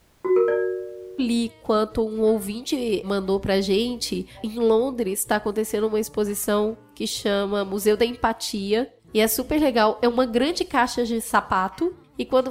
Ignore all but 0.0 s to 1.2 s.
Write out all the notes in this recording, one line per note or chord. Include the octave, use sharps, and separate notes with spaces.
F#4
A#4
D5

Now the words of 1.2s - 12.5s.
li quanto um ouvinte mandou pra gente, em Londres está acontecendo uma exposição que chama Museu da Empatia, e é super legal, é uma grande caixa de sapato e quando